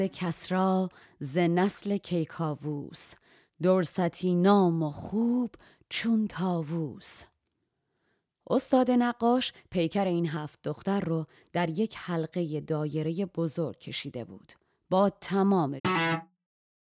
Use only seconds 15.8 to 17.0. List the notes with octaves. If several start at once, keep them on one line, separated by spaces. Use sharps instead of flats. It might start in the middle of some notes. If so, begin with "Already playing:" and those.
F#3
E3